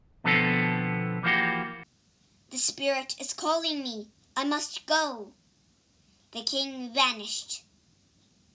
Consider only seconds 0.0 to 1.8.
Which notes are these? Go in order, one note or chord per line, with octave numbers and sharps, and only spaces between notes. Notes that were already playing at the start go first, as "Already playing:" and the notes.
B2 D3 F3 B3 C4 A4
E3 F3 A#3 D4 F#4 G4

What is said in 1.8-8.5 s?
The spirit is calling me. I must go. The king vanished.